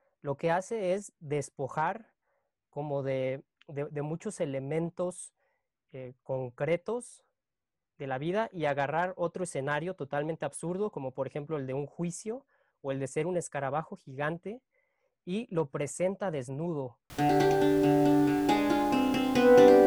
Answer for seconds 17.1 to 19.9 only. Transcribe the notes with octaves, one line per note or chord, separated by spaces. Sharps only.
D3
G4
D4 G4
G4
D4
D3
D4
D3
G#3 D4 G#4
F4
C4
C4
B3 C4 B4
G3 D4 D5
G4